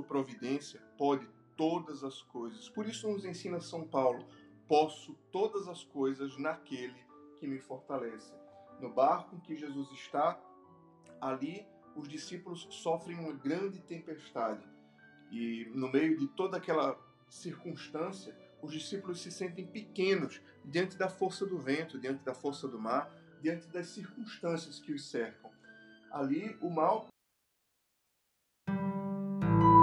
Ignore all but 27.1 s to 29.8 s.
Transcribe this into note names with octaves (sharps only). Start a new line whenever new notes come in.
G3
A1
B5